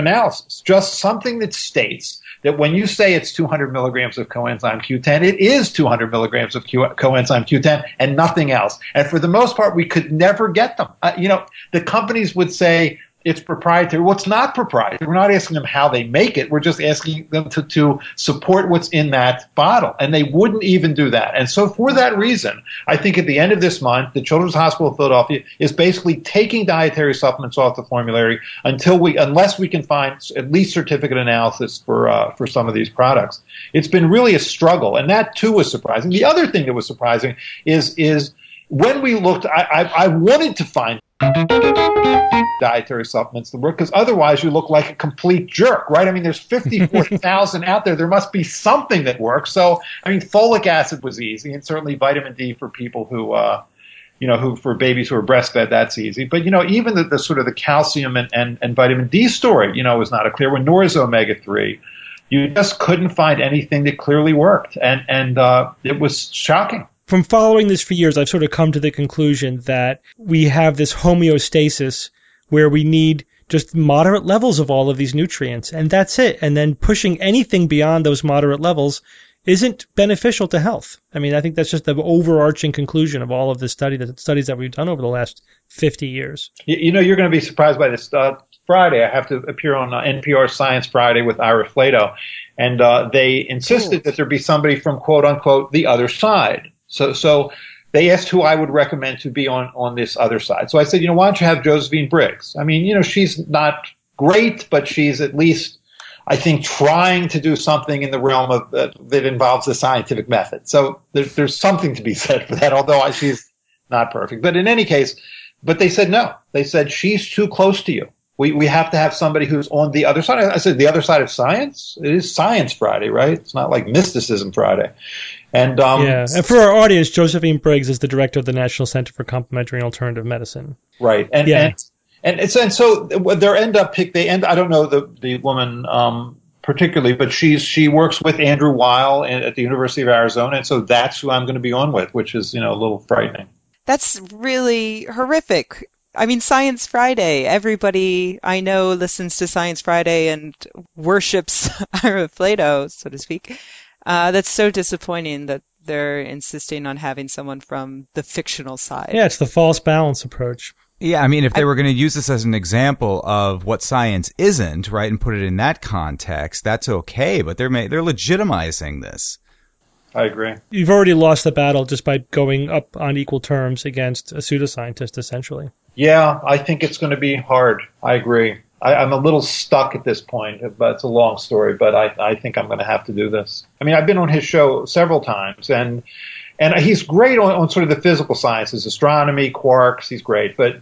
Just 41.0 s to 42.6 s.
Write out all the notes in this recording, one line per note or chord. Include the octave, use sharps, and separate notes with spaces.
C#3 E5
E3
C4 A#4
C#4 G#4
E4 G#4
G#4
C4
G5
A#3 A#5